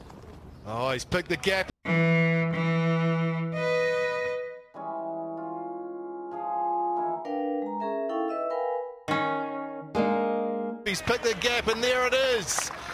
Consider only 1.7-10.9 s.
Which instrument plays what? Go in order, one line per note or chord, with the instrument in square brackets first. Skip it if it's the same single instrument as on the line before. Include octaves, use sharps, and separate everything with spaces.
[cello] E3
E3
B4 D#5
[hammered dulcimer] E3 G3 G#3 C#4
F4
F3 G#4 F5
D#3 E3 A#3 E4
[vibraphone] D4 A#4 B4 D5 F5 G5
G#3 A#5
C#4 G#4 A#4 E5
D#4 E4 A4 F5 G5 C#6
B4 D#5 E5 E6
A#4 B4 F5 G5 G#5 B5
[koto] D#3 C#4
[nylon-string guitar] G#3 A#3 D4 D#4